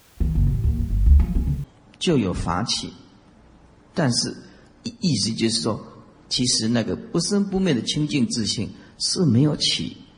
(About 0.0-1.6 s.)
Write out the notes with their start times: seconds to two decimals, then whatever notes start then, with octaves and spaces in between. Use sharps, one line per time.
0.20 D#3
0.35 F#1
0.47 A1
0.64 D#2
0.79 G2
0.90 G1
1.06 D2
1.20 F3
1.35 C#4
1.47 D3